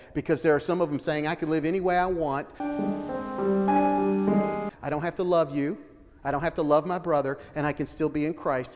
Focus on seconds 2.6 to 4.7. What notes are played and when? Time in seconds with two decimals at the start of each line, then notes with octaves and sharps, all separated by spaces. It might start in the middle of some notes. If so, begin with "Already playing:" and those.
Already playing: D4 G5
2.79 G#3
3.09 C4
3.38 G3
3.68 D4 G#5
3.98 G3
4.27 G#3